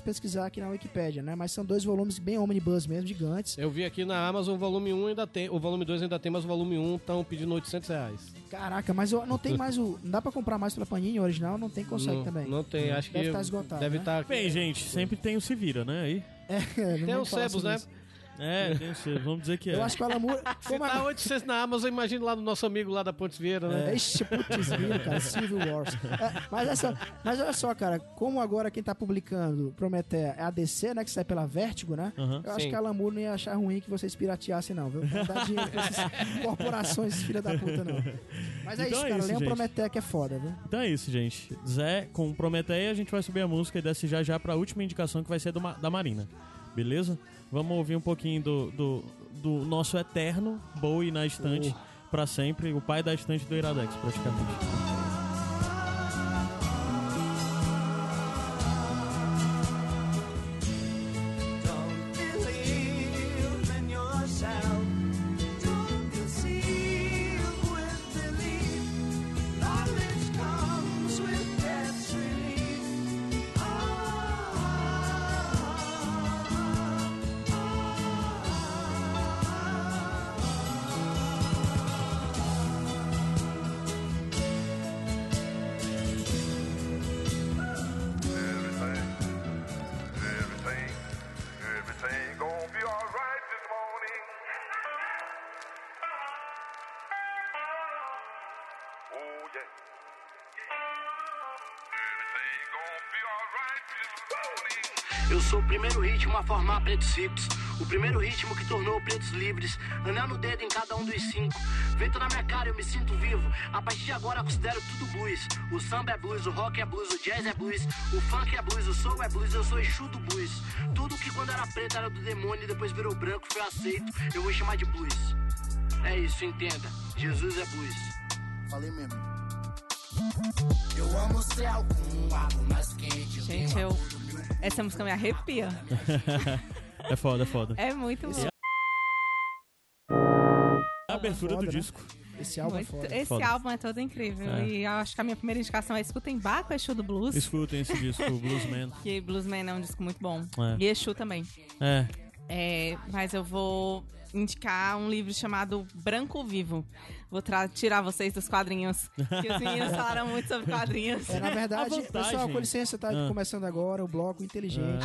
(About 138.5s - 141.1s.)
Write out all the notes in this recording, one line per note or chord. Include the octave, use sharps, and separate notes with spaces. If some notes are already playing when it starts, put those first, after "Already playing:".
C6
A#1 C#3 D#5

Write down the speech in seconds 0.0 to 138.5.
pesquisar aqui na Wikipédia, né? Mas são dois volumes bem omnibus mesmo, gigantes. Eu vi aqui na Amazon o volume 1 ainda tem. O volume 2 ainda tem, mas o volume 1 estão pedindo 800 reais. Caraca, mas eu, não tem mais o. Não dá pra comprar mais pela Panini original, não tem, consegue não, também. Não tem, acho Deve que. tá esgotado, Deve né? estar. Bem, gente, sempre tem o Se Vira, né? Aí. É, Tem os sebos, né? isso. É, tem vamos dizer que é. Eu acho que o Moore. Se Como tá a... 800 na Amazon, imagina lá do nosso amigo lá da Pontes Vieira, né? É, ixi, putz, cara, Civil Wars. É, mas, essa, mas olha só, cara, como agora quem tá publicando Prometeia é a DC, né, que sai pela Vertigo, né? Eu acho Sim. que a Alan Moore não ia achar ruim que vocês pirateassem, não, viu? Não dá dinheiro pra essas corporações filha da puta, não. Mas é Então isso, é cara, isso, leiam gente. Prometeia que é foda, viu? Então é isso, gente. Zé com Prometeia, a gente vai subir a música e desce já já pra última indicação que vai ser do da Marina. Beleza? Vamos ouvir um pouquinho do, do, do nosso eterno Bowie na estante pra sempre, o pai da estante do Iradex, praticamente. O primeiro ritmo que tornou pretos livres. Anel no dedo em cada um dos cinco. Vento na minha cara, eu me sinto vivo. A partir de agora considero tudo blues. O samba é blues, o rock é blues, o jazz é blues. O funk é blues, o soul é blues, eu sou Exu do blues. Tudo que quando era preto era do demônio e depois virou branco, foi aceito. Eu vou chamar de blues. É isso, entenda. Jesus é blues. Falei mesmo. Eu amo o céu com um ar mais quente. Gente, eu. Essa música me arrepia. É foda, é foda. É muito E boa.